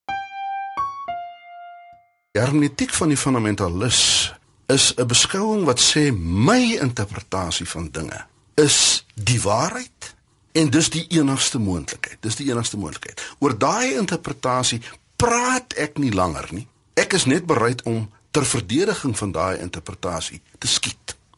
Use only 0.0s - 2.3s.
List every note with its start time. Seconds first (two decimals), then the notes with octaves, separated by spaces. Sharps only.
0.09 G5
0.77 C#6
1.08 F5